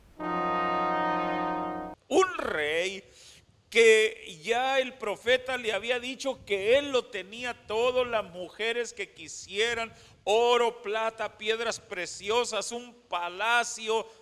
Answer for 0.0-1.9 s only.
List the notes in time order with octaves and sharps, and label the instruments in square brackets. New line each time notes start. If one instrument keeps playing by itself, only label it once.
[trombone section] F#2 F3 D#4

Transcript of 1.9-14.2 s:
Un rey que ya el profeta le había dicho que él lo tenía todo, las mujeres que quisieran, oro, plata, piedras preciosas, un palacio,